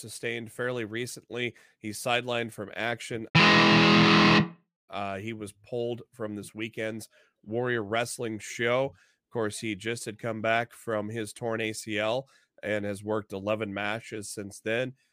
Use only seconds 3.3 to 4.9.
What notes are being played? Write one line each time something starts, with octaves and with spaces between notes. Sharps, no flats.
E3 G#3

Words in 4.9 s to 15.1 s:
Uh, he was pulled from this weekend's Warrior Wrestling show. Of course, he just had come back from his torn ACL and has worked 11 matches since then